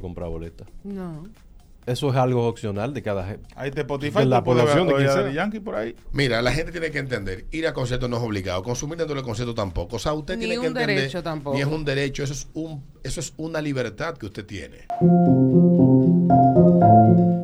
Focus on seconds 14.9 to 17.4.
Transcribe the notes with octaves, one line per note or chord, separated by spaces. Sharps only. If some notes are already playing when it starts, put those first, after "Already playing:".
Already playing: F5
F3
C3
F3
C3
F3
C3 F5
F3 D#5
A2 F5
F3